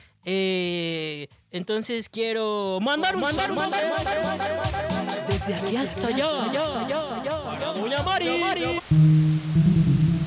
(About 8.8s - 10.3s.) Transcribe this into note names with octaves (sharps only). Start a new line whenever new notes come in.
D#3
E3
F#3
E3
C#3
D#3
E3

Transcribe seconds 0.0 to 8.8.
Eh, entonces quiero mandar un mandar- desde aquí hasta allá. Para Doña Mari.